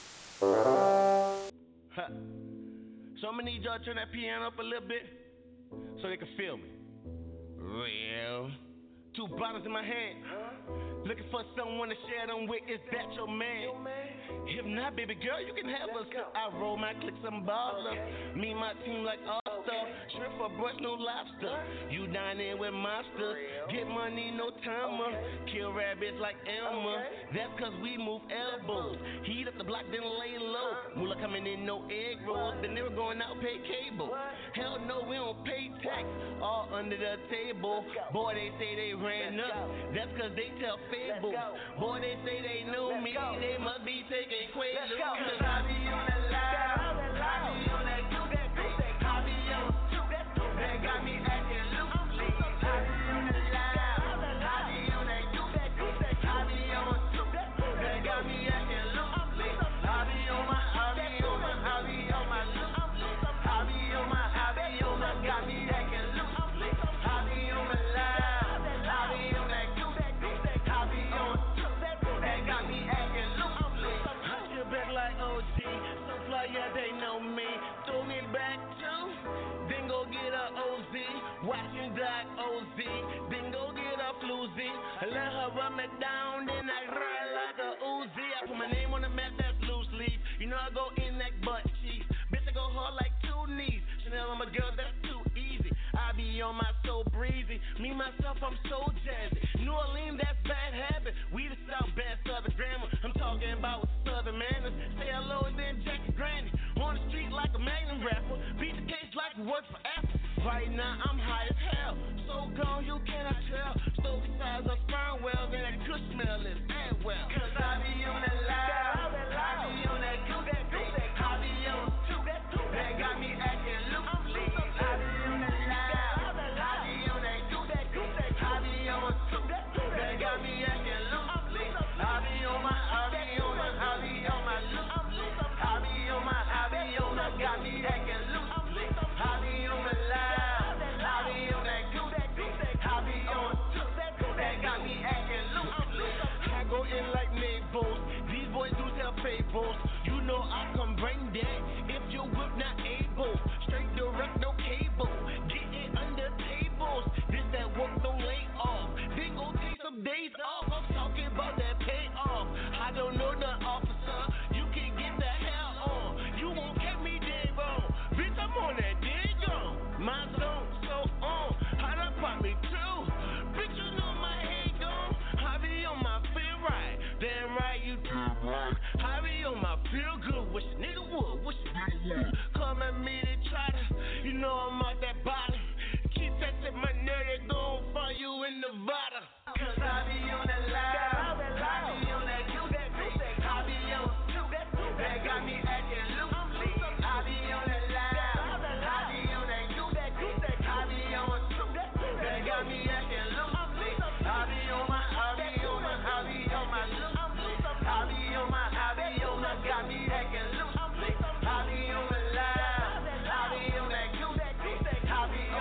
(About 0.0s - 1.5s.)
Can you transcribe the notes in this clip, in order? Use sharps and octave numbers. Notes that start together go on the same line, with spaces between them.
G2
A2
C3
G3